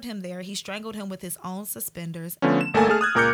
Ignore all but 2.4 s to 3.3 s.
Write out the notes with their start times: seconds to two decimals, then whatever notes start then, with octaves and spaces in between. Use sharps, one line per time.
2.42 D3 F3 A3 B3 C#4
2.61 E7
2.74 G1 A3 A#3 A4 G#5 A6
2.88 A3 G#4 F6
3.01 D#6 F#6 G#6
3.15 C#2 A#2 A#4 D6 G6 C#7